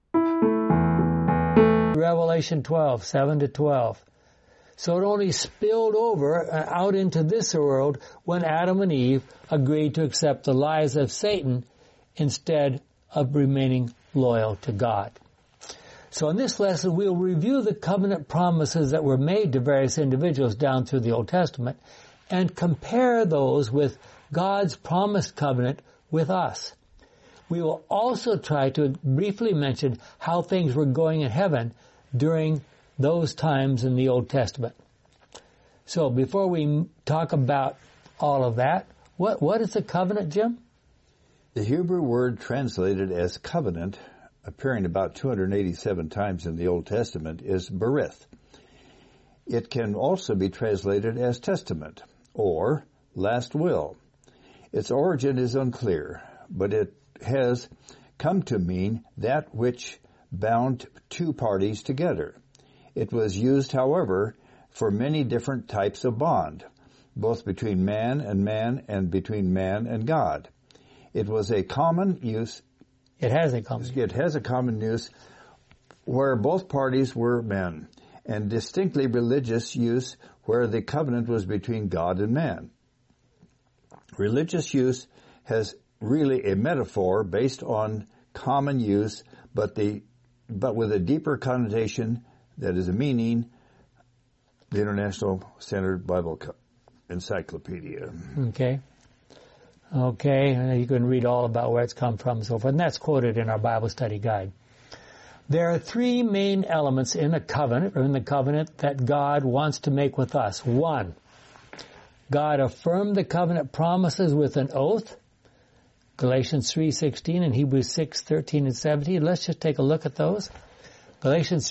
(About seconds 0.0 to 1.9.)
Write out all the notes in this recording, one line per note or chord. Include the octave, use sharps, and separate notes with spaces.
E4
A3
E2
E2
E2
A3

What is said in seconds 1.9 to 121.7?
Revelation 12, 7 to 12. So it only spilled over uh, out into this world when Adam and Eve agreed to accept the lies of Satan instead of remaining loyal to God. So in this lesson, we'll review the covenant promises that were made to various individuals down through the Old Testament and compare those with God's promised covenant with us. We will also try to briefly mention how things were going in heaven during those times in the Old Testament. So before we talk about all of that, what, what is a covenant, Jim? The Hebrew word translated as covenant, appearing about 287 times in the Old Testament, is berith. It can also be translated as testament or last will. Its origin is unclear, but it has come to mean that which bound two parties together. It was used, however, for many different types of bond, both between man and man and between man and God. It was a common use. It has a common. It has a common use where both parties were men, and distinctly religious use where the covenant was between God and man. Religious use has really a metaphor based on common use, but the but with a deeper connotation that is a meaning, the International Standard Bible Encyclopedia. Okay. Okay, you can read all about where it's come from and so forth, and that's quoted in our Bible study guide. There are three main elements in a covenant, or in the covenant, that God wants to make with us. One, God affirmed the covenant promises with an oath, Galatians 3.16 and Hebrews 6.13 and 17. Let's just take a look at those. Galatians